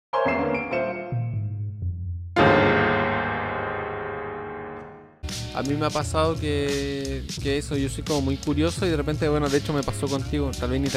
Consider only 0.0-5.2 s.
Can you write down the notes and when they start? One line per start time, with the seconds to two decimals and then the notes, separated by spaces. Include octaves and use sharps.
0.13 A#4 C5 C#5 E5 G#5 C6
0.25 G#1 E2 A#3 E5 C7 E7
0.38 D3 A#3 B3 C#4
0.55 D7
0.71 D#1 F4 C5 E5 C#7 E7
1.12 A#2
1.34 G#2
1.82 F2
2.36 G1 D#2 G#2 D3 F4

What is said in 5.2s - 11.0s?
A mí me ha pasado que, que eso, yo soy como muy curioso y de repente, bueno, de hecho me pasó contigo, tal vez ni te